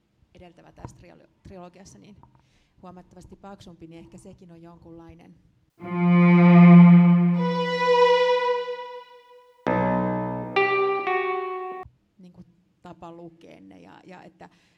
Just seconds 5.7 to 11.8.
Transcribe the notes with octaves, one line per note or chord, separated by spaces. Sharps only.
F3
B4
B1
G4
F#4